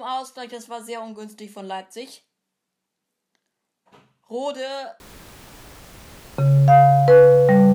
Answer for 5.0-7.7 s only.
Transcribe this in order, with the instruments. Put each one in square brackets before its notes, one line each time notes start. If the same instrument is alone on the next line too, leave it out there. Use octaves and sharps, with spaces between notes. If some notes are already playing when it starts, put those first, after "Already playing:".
[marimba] C#3
F5
B4
G3